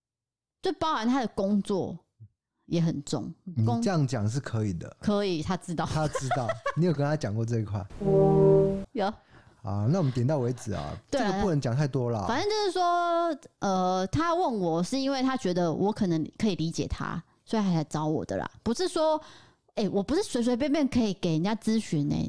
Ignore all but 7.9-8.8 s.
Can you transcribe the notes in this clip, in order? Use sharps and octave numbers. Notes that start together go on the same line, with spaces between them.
D#3 G3